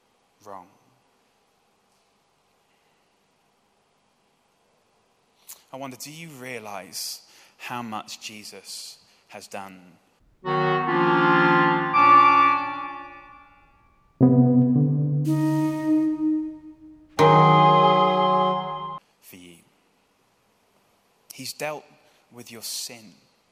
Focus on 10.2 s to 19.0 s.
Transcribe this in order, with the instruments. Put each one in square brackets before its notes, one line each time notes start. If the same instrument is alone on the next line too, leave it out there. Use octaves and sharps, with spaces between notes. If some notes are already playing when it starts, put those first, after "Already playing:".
[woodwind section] D#3 F#3 B3 F#4
D#3 F3 A#3 C#4 D4 F4
A#2 C#4 D4 A5 D6
[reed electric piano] C3 B3
D3
[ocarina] D#4
[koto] D#3 [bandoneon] F#3 [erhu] G#4 [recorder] C6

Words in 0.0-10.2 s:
wrong. I wonder do you realize how much Jesus has done